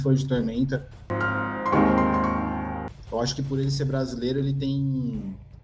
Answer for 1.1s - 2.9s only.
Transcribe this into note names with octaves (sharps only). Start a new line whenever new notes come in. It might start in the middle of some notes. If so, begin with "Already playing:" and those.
Already playing: G#1 G#2 F3 C4
F6
C6
D#2 D#3 G#3 C4 C#6
C6
C6
C#6